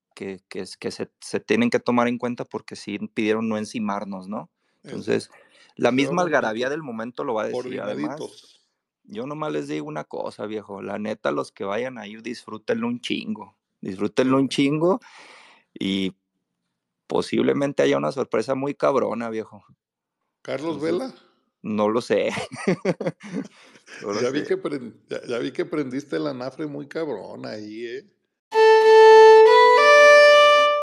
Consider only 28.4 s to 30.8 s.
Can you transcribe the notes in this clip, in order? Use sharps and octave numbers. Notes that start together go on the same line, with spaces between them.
A4
A4
B4
D5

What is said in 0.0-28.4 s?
que, que, que se, se, tienen que tomar en cuenta porque sí pidieron no encimarnos, ¿no? Entonces, la misma algarabía del momento lo va a decir. Además, yo nomás les digo una cosa, viejo. La neta, los que vayan a ir, disfrútenlo un chingo. Disfrútenlo un chingo y posiblemente haya una sorpresa muy cabrona, viejo. ¿Carlos Vela? No lo sé. ya, Vi que ya, vi que prendiste la nafre muy cabrona ahí, ¿eh?